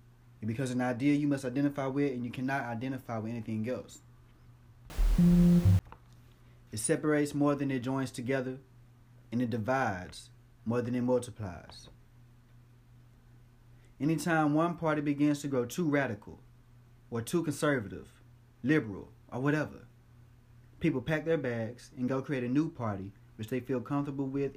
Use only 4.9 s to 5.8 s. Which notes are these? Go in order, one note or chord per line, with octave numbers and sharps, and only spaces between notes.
D#1
F3
G2